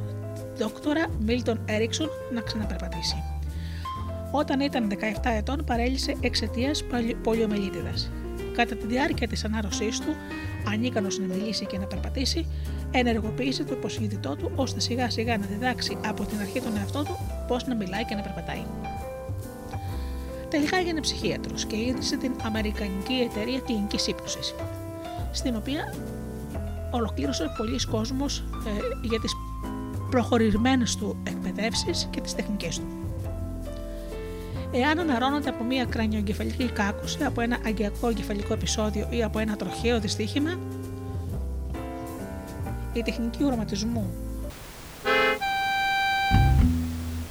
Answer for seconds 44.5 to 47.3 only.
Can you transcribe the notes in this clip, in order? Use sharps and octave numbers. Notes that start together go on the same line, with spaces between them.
A3 C4 G#4
G5
G1 C2
E2 B3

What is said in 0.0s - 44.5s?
δόκτορα Μίλτον Έριξον να ξαναπερπατήσει. Όταν ήταν 17 ετών, παρέλυσε εξαιτίας πολιομελίτιδας. Κατά τη διάρκεια της ανάρρωσής του, ανίκανος να μιλήσει και να περπατήσει, ενεργοποίησε το υποσυνείδητό του ώστε σιγά σιγά να διδάξει από την αρχή τον εαυτό του πώς να μιλάει και να περπατάει. Τελικά έγινε ψυχίατρος και ίδρυσε την Αμερικανική Εταιρεία Κλινικής Ήπνωση, στην οποία ολοκλήρωσε πολλοί κόσμος ε, για τις προχωρημένες του εκπαιδεύσεις και τις τεχνικές του. Εάν αναρώνονται από μια κρανιογκεφαλική κάκουση, από ένα αγκιακό εγκεφαλικό επεισόδιο ή από ένα τροχαίο δυστύχημα, η τεχνική οραματισμού